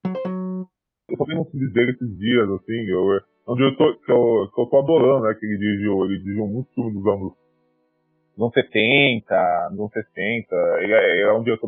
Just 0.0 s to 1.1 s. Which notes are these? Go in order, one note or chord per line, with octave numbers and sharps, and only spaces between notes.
F#3
C5
F#3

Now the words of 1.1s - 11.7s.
eu tô vendo um filme dele esses dias, assim, eu, é um diretor que eu, que eu tô adorando, né, que ele dirigiu, ele dirigiu muitos filmes dos anos, anos 70, anos 60, ele é, ele é um diretor